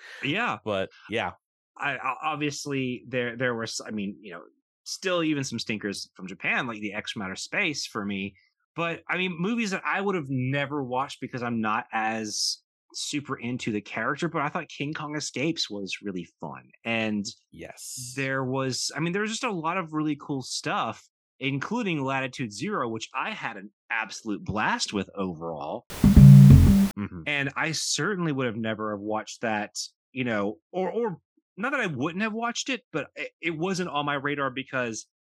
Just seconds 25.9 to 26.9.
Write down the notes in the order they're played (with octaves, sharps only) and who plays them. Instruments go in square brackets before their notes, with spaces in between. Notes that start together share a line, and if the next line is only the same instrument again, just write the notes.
[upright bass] G3
C#3 G3
F1
G3